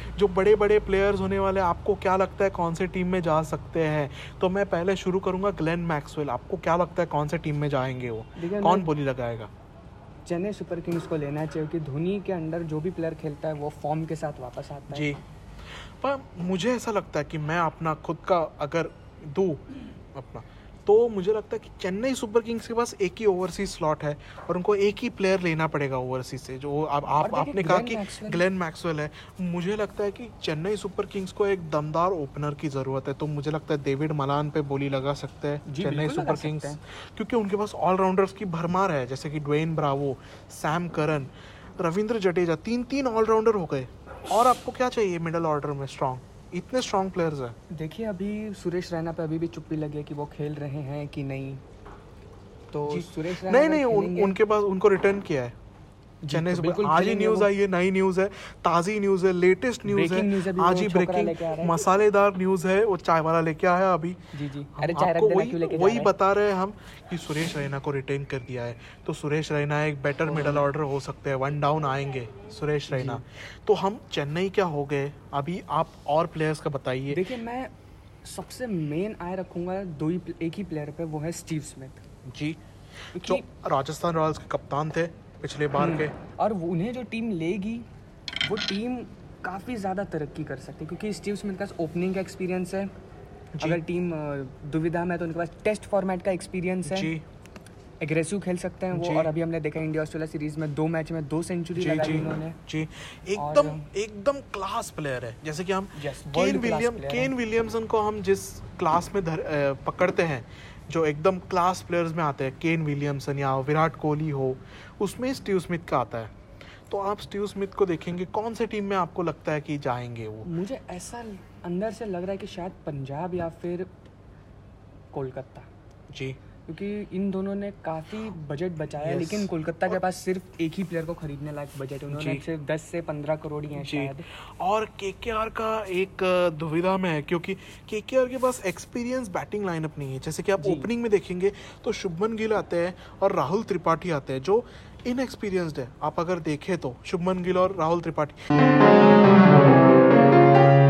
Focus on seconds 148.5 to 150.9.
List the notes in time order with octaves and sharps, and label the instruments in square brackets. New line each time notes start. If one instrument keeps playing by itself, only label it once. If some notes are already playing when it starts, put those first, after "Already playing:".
Already playing: [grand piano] D3
C4
[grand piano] F#3 [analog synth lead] G#3
[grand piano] F#3
[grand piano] C3 [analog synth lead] G3
[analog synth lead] F#3
[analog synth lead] D3 [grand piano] F#3
[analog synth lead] C#3
[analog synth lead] C3 [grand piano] E3
[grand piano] G3
[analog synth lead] C#3 [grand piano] A#3
[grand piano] F4
G4